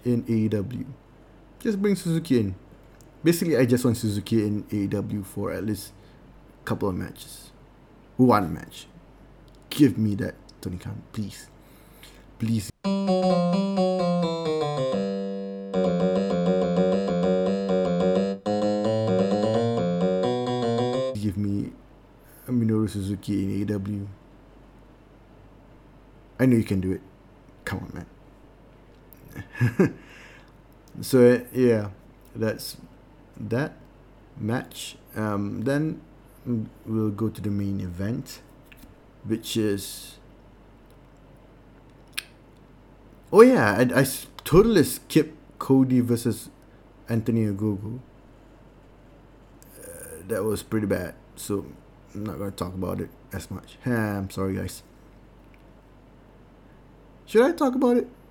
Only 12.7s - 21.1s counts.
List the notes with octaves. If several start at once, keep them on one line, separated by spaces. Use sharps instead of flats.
G3
F#3
F#3
F3
G3
F#3
F3
E3
D#3
D3
C3
G2
F#2
F2
F#2
G2
F2
F#2
F2
F#2
G2
F2
F#2
G2
F#2
F2
F#2
G2
G#2
G#2
A2
F#2
G2
G#2
A2
A#2
F2
F#2
B2
B2
A#2
B2
C3